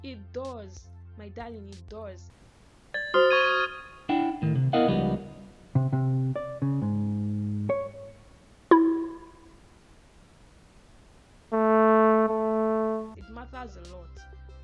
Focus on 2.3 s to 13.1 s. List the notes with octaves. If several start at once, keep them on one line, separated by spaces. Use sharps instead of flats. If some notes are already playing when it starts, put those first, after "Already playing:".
D5 A6
F#4 C5 D#6 F6
C#6 G#6 D#7
D4 E4 F#5 G5
A2 D#3
C3
B3 E4 A#4 D#5 F5 F#5
C#2 F3 G3 B3 D#4 F#4
C3
C3
D5
C#3
G#2
C#5
E4
A3
A3